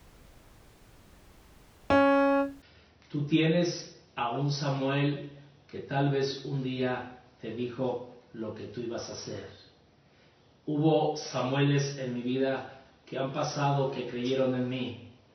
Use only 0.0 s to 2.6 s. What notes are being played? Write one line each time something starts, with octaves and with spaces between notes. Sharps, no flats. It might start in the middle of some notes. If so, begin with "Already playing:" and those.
C#4